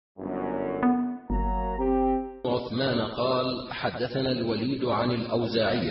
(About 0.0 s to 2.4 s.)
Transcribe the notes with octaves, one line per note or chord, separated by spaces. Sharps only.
G1 F#2
B3
G1 F#3 A#3 A#5
C4 G4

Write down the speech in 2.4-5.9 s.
عثمان قال حدثنا الوليد عن الأوزاعي